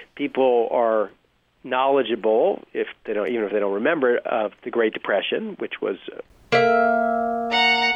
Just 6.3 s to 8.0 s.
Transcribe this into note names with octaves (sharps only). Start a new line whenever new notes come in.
A#3 E5
F#5 A#5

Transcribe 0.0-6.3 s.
People are knowledgeable, if they don't, even if they don't remember, of the Great Depression, which was